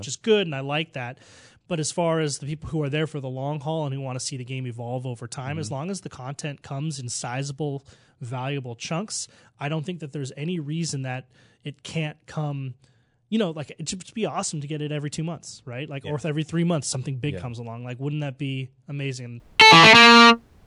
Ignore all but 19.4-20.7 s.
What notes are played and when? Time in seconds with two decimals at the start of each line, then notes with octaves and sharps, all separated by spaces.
19.61 A4
19.72 E3
19.83 A3
19.95 A#3